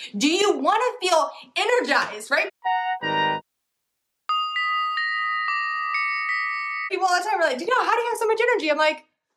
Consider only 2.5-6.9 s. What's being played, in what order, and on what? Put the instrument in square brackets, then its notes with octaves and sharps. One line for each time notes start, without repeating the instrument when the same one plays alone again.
[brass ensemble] F#5 A#5
G#1 D#3 G3 B4 G5 A#5
[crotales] D#6
B6
A#6
D6
C#7
B6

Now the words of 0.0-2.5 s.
Do you want to feel energized, right?